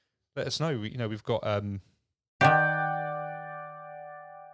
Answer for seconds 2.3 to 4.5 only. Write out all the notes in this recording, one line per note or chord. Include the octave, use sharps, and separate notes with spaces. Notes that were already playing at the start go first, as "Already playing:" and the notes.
D#3 G4 D5 F#5 G5